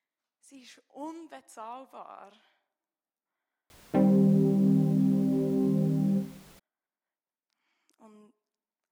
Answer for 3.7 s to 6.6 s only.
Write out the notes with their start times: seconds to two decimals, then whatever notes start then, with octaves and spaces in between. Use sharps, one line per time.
3.94 D#3 G3 C4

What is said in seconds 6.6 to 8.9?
Und